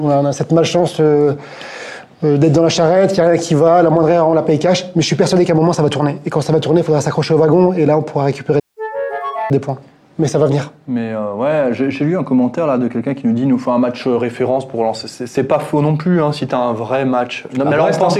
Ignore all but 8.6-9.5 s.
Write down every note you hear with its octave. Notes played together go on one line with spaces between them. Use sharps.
A4
A#4 C#5
G#4 A4 F5
C#6
E5 F5 A5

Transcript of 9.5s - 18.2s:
des points. Mais ça va venir. Mais euh, ouais, j'ai j'ai lu un commentaire là de quelqu'un qui nous dit il nous faut un match référence pour relancer. C'est c'est pas faux non plus hein, si t'as un vrai match. Non, mais alors Brest, on pensait hein.